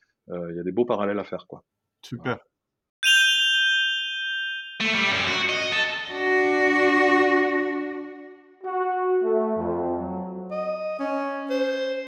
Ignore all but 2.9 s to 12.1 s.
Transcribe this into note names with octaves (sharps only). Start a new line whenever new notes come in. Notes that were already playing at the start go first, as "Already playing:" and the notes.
G6 D#7 F7 G7
A3
G3
F#2
F#4
D#5
A4
D4 F#4
F#4
A3
F2
F#3
D#5
C#4
C5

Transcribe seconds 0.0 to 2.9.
Il y a des beaux parallèles à faire, quoi. Super.